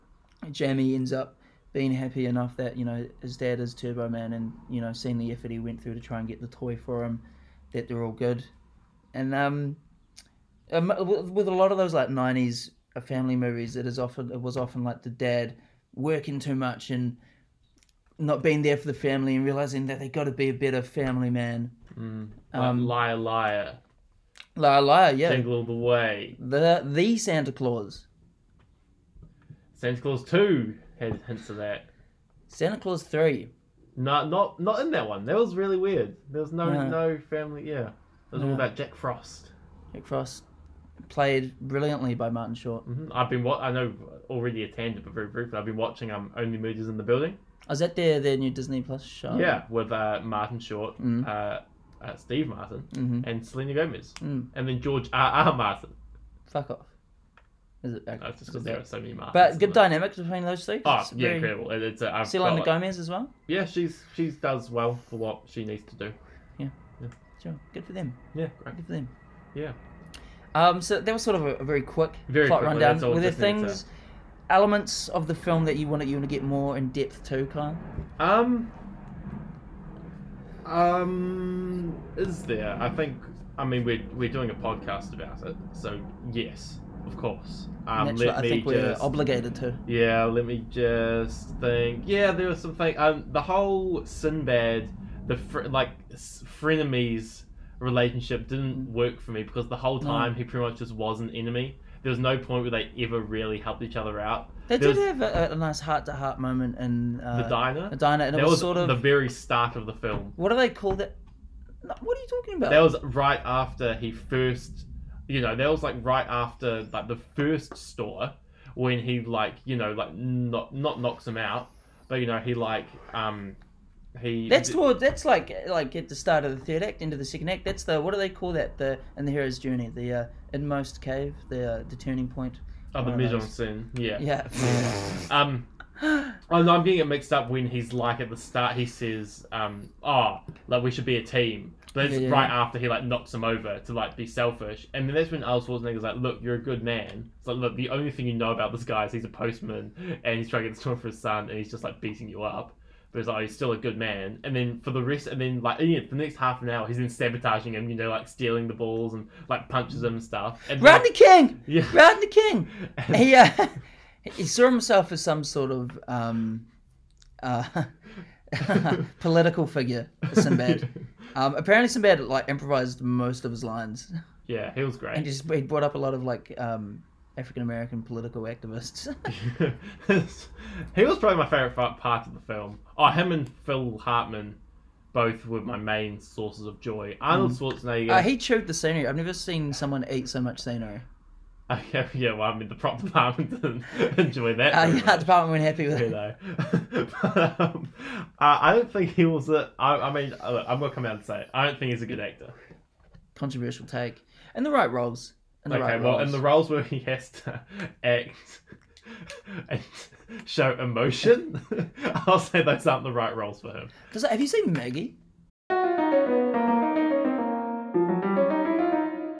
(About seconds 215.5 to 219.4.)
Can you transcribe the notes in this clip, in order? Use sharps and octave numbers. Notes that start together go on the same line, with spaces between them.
F#4
F4
D#4
C#4
B3
A#3
A#3
D#4
D#4
C#4
C4
A#3
F3
F#3
G3
C#4
D#4
E4
F4
D#4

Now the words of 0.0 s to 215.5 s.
Jamie ends up being happy enough that you know his dad is Turbo Man, and you know seeing the effort he went through to try and get the toy for him, that they're all good. And um, um, with, with a lot of those like '90s family movies, it is often it was often like the dad working too much and not being there for the family and realizing that they got to be a better family man. Like, Um, liar, liar. La la, yeah. Jingle all the way. The the Santa Claus. Santa Claus 2 had hints of that. Santa Claus three. No, not not in that one. That was really weird. There was no No. no family. Yeah, it was all about Jack Frost. Across played brilliantly by Martin Short. hmm I've been wa- I know already a tangent, but very briefly. I've been watching um Only Murders in the Building. Is that their their new Disney Plus show? Yeah, with uh, Martin Short, Mm. uh, uh, Steve Martin, Mhm. and Selena Gomez, Mm. and then George R. R. Martin. Fuck off. Is it? No, it's just because there are so many Martins. But good dynamics between those three. Oh It's yeah, very- incredible. It, it's uh, Selena got- Gomez as well. Yeah, she's she does well for what she needs to do. Yeah. yeah. Sure, good for them. Yeah, great. Good for them. Yeah. Um, so that was sort of a, a very quick Very plot quick, rundown. Were there things, elements of the film that you want to you want to get more in depth to, Kyle? Um. Um. Is there? I think. I mean, we're we're doing a podcast about it, so yes, of course. Um, let I me think we're just. obligated to. Yeah, let me just think. Yeah, there was something. Um, the whole Sinbad, the fr- like frenemies relationship didn't work for me because the whole No. time he pretty much just was an enemy. There was no point where they ever really helped each other out. They There did was have a, a nice heart to heart moment in uh, the diner. The diner, and it was, was sort of the very start of the film. what do they call that? What are you talking about? That was right after he first, you know, that was like right after like the first store when he like you know like not not knocks him out, but you know he like um he That's toward, that's like like at the start of the third act, into the second act. That's the what do they call that? The in the hero's journey, the uh, inmost cave, the uh, the turning point. oh, the mise en scene. Yeah. Yeah. Um, no, I'm getting it mixed up when he's like at the start. He says, um, "Oh, like we should be a team," but it's Yeah, yeah, right after he like knocks him over to like be selfish, and then that's when Arnold Schwarzenegger's like, "Look, you're a good man." It's like, look, the only thing you know about this guy is he's a postman and he's trying to get the toy for his son, and he's just like beating you up. But it's like, oh, he's still a good man. And then for the rest, and then like, yeah, for the next half an hour, he's then sabotaging him, you know, like stealing the balls and like punches him and stuff. And Rodney King. Yeah. Rodney King. He uh, he saw himself as some sort of um, uh, political figure. Sinbad. Um, apparently, Sinbad like improvised most of his lines, yeah, he was great. and just he brought up a lot of like um, African American political activists. he was probably my favorite part of the film. Oh, him and Phil Hartman, both were my main sources of joy. Arnold Schwarzenegger. uh, he chewed the scenery. I've never seen someone eat so much scenery. Uh, yeah, yeah, well, I mean, the prop department didn't enjoy that. Uh, yeah, much, department weren't happy with it. know. but, um, uh, I don't think he was a. I, I mean, I'm gonna come out and say it. I don't think he's a good actor. Controversial take. In the right roles. In the Okay, right well, roles. in the roles where he has to act and show emotion, I'll say those aren't the right roles for him. Does have you seen Maggie?